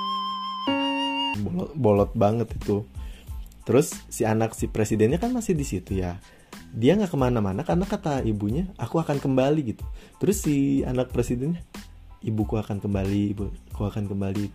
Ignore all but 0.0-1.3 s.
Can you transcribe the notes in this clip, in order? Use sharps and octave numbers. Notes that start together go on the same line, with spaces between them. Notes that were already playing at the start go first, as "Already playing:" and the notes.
Already playing: G3 C6
C#4 A#5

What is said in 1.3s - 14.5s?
Bolot, bolot banget itu terus si anak si presidennya kan masih di situ ya. Dia nggak ke mana-mana karena kata ibunya aku akan kembali gitu. Terus si anak presidennya ibuku akan kembali ibuku akan kembali.